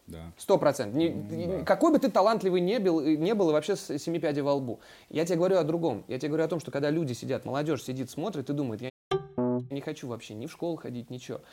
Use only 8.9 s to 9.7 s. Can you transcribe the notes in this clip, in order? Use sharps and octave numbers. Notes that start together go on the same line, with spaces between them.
G4
B2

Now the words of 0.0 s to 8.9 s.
Да. Сто процентов. Не- да. Какой бы ты талантливый не был, и не был и вообще с семи пядей во лбу. Я тебе говорю о другом. Я тебе говорю о том, что когда люди сидят, молодежь сидит, смотрит и думает, я